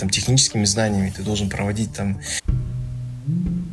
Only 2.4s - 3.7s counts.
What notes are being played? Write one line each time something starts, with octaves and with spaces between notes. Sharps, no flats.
B2
F3
F3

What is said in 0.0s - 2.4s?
там техническими знаниями, ты должен проводить там